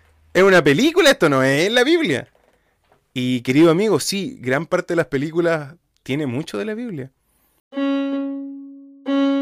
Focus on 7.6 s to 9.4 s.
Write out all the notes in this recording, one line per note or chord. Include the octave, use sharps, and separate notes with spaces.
C#4
C#4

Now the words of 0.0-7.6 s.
es una película, esto no es la Biblia. Y querido amigo, sí, gran parte de las películas tiene mucho de la Biblia.